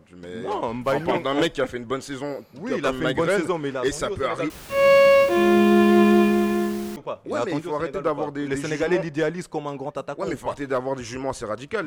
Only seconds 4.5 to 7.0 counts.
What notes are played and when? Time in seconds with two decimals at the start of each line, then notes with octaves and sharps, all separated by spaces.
4.73 C#5
5.34 G#3 F4